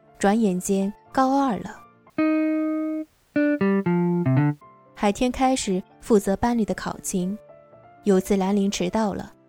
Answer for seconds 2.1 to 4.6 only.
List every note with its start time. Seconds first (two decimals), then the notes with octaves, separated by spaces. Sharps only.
2.18 D#4
3.36 D4
3.61 G3
3.86 F3
4.26 C3
4.37 D3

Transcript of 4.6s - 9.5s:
海天开始负责班里的考勤。有次兰陵迟到了，